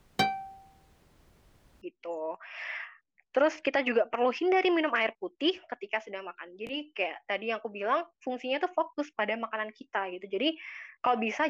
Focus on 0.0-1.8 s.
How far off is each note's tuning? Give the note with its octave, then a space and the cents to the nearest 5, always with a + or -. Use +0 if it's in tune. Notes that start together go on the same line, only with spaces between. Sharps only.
G5 -15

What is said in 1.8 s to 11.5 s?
gitu. Terus kita juga perlu hindari minum air putih ketika sedang makan. Jadi kayak tadi yang aku bilang fungsinya tuh fokus pada makanan kita gitu. Jadi kalau bisa